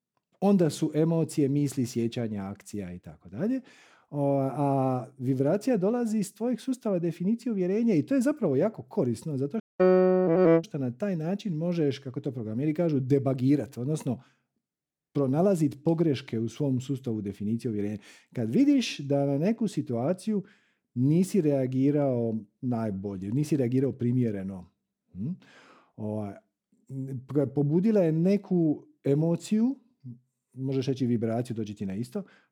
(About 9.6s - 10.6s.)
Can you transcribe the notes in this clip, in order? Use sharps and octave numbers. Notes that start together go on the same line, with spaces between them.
F#3
E3
F#3
E3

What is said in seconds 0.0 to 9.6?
onda su emocije, misli, sjećanja, akcija i tako dalje. A vibracija dolazi iz tvojeg sustava definicije uvjerenja i to je zapravo jako korisno zato